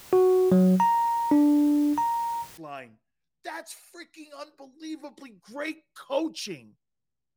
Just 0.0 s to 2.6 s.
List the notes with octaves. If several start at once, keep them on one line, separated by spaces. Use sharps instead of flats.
F#4
F#3
A#5
D4
A#5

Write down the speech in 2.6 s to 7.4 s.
line. That's freaking unbelievably great coaching.